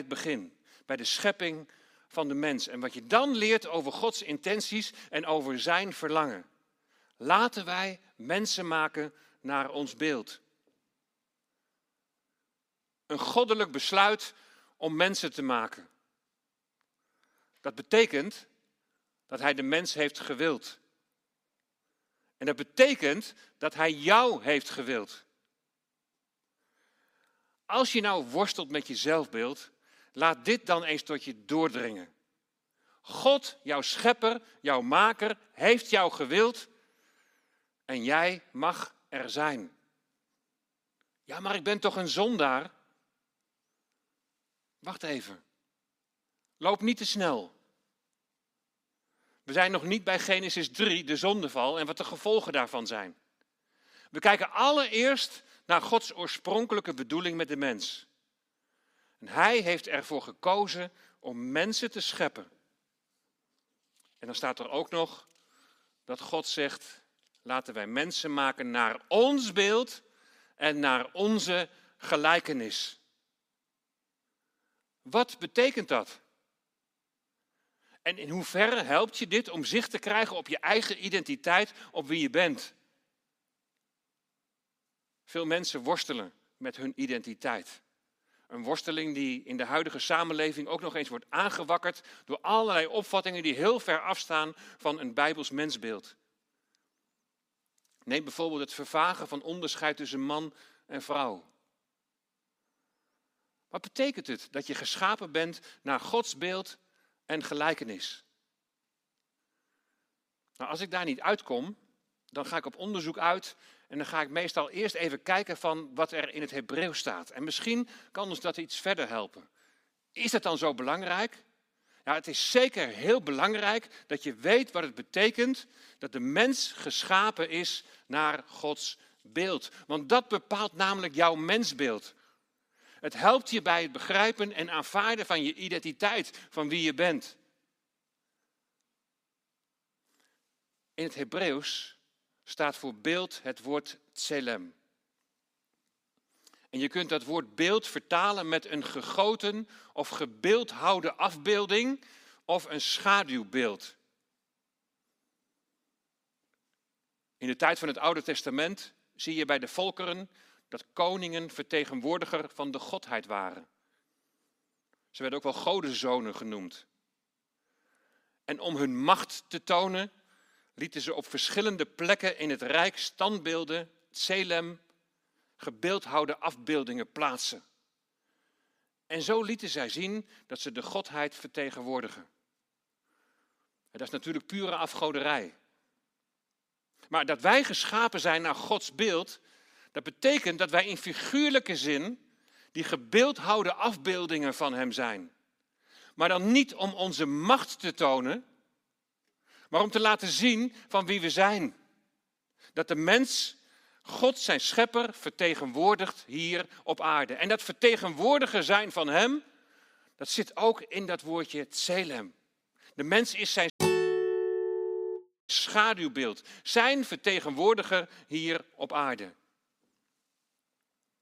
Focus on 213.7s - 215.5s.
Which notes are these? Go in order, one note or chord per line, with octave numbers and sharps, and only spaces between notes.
F#4 A4 A5